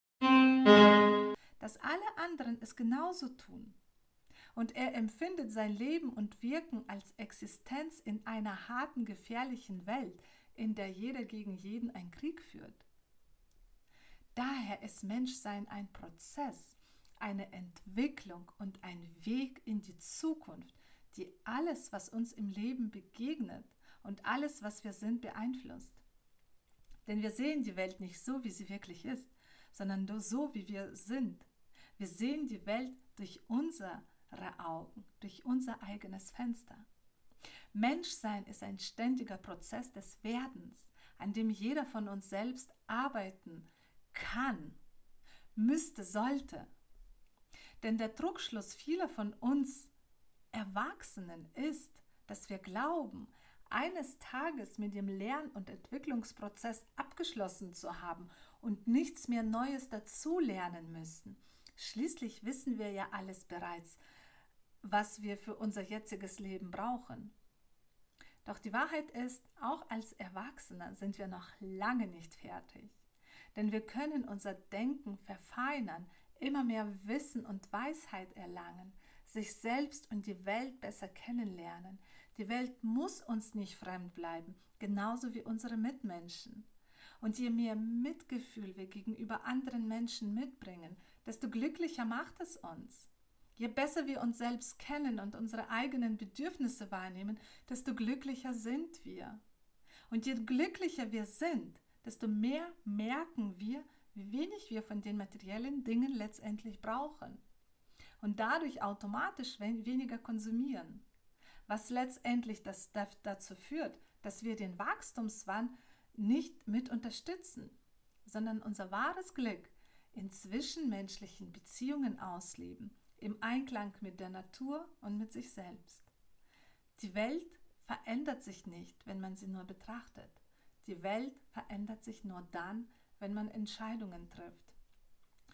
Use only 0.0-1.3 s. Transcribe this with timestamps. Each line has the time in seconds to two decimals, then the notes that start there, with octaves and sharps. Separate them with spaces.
0.22 C4
0.66 G#3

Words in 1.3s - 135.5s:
dass alle anderen es genauso tun. Und er empfindet sein Leben und Wirken als Existenz in einer harten, gefährlichen Welt, in der jeder gegen jeden einen Krieg führt. Daher ist Menschsein ein Prozess, eine Entwicklung und ein Weg in die Zukunft, die alles, was uns im Leben begegnet und alles, was wir sind, beeinflusst. Denn wir sehen die Welt nicht so, wie sie wirklich ist, sondern nur so, wie wir sind. Wir sehen die Welt durch unsere Augen, durch unser eigenes Fenster. Menschsein ist ein ständiger Prozess des Werdens, an dem jeder von uns selbst arbeiten kann, müsste, sollte. Denn der Druckschluss vieler von uns Erwachsenen ist, dass wir glauben, eines Tages mit dem Lern- und Entwicklungsprozess abgeschlossen zu haben und nichts mehr Neues dazulernen müssen. Schließlich wissen wir ja alles bereits, was wir für unser jetziges Leben brauchen. Doch die Wahrheit ist, auch als Erwachsene sind wir noch lange nicht fertig. Denn wir können unser Denken verfeinern, immer mehr Wissen und Weisheit erlangen, sich selbst und die Welt besser kennenlernen. Die Welt muss uns nicht fremd bleiben, genauso wie unsere Mitmenschen. Und je mehr Mitgefühl wir gegenüber anderen Menschen mitbringen, desto glücklicher macht es uns. Je besser wir uns selbst kennen und unsere eigenen Bedürfnisse wahrnehmen, desto glücklicher sind wir. Und je glücklicher wir sind, desto mehr merken wir, wie wenig wir von den materiellen Dingen letztendlich brauchen und dadurch automatisch weniger konsumieren, was letztendlich das dazu führt, dass wir den Wachstumswahn nicht mit unterstützen, sondern unser wahres Glück in zwischenmenschlichen Beziehungen ausleben, im Einklang mit der Natur und mit sich selbst. Die Welt verändert sich nicht, wenn man sie nur betrachtet. Die Welt verändert sich nur dann, wenn man Entscheidungen trifft.